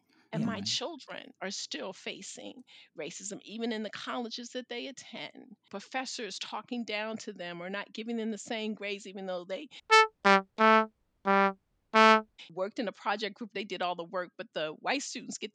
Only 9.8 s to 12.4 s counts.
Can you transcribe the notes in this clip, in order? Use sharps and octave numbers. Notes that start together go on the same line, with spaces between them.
A4
G3
A3
G3
A3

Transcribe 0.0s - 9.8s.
And Yeah. my children are still facing racism, even in the colleges that they attend. Professors talking down to them or not giving them the same grades, even though they